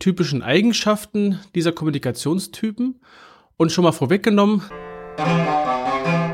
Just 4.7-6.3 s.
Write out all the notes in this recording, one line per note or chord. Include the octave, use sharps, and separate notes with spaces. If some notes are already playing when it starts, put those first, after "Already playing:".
Already playing: D3 F3
D3
C3 E3
D3
B2
C3
C3 E3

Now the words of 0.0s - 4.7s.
typischen Eigenschaften dieser Kommunikationstypen und schon mal vorweggenommen,